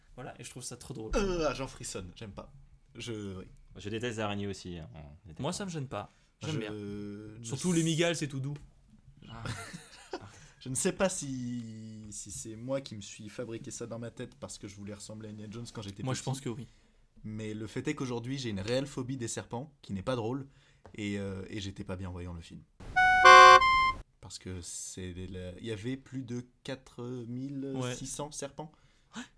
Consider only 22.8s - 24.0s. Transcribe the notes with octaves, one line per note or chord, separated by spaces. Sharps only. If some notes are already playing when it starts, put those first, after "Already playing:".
F#5
F#4 C5 C6 D6 F#6
C6